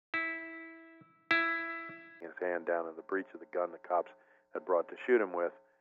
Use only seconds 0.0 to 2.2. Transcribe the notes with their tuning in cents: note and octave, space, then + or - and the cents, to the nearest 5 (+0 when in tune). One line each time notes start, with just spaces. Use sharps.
E4 -10
E4 +10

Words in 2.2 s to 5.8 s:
his hand down in the breech of the gun the cops had brought to shoot him with,